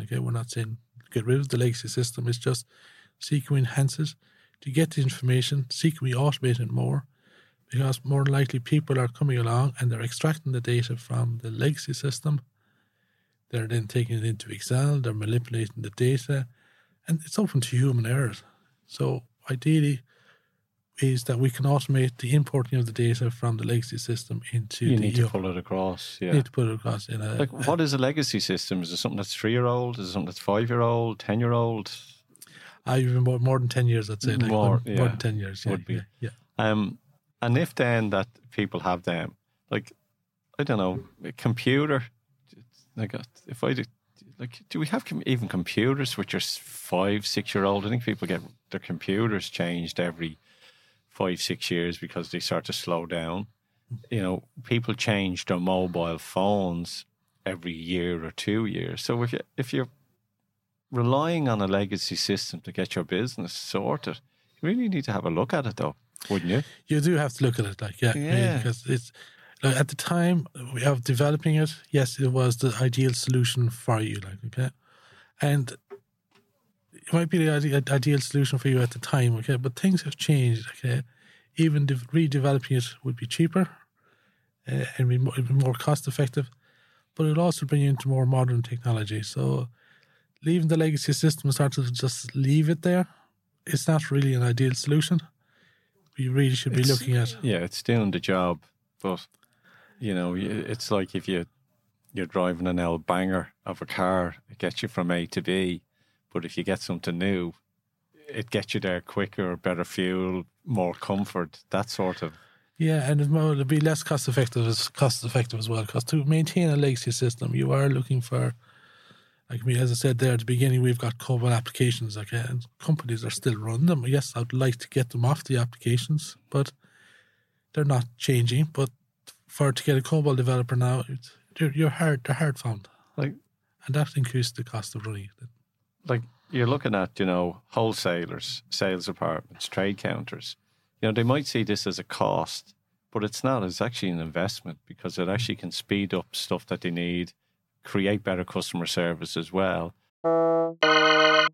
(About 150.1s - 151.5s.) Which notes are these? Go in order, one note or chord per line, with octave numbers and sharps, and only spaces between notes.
E3
D#3 D#5 C6 F#6